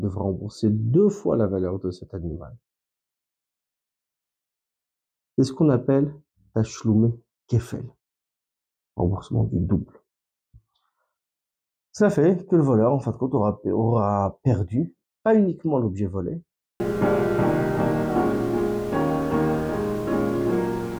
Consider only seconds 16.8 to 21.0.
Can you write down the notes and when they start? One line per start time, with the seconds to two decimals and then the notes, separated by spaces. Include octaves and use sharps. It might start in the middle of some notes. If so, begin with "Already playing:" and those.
Already playing: C2 A#2 F3 G#3
17.00 C2 A#2 F3 G#3
17.38 C2 C3 D#3 A#3
17.77 C2 C3 D#3 A#3
18.09 F#4
18.15 A#2 G#3 C#4 F4
18.53 A#2 G#3
18.92 D#2 D#3 A#3 C#4
19.31 D#2 D#3 A#3
19.69 A#2 G#3
20.07 A#2 G#3 C#4 F4
20.46 A#2 F#3 A#3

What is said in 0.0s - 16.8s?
devra rembourser deux fois la valeur de cet animal. C'est ce qu'on appelle tachloumé kefel, remboursement du double. Ça fait que le voleur, en fin de compte, aura, aura perdu pas uniquement l'objet volé,